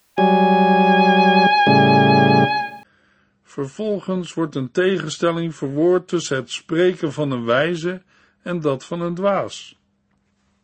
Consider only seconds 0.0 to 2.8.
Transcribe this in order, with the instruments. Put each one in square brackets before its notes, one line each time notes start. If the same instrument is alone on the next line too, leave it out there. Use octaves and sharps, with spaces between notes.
[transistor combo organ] F#3 G3 [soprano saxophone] G#5
[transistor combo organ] A2 C#3 G3